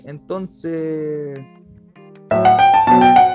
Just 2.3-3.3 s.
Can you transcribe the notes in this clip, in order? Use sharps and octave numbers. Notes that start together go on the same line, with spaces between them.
A2 F#3 E5
F#5
G5
A5
B2 F#3 A5
G5
F#5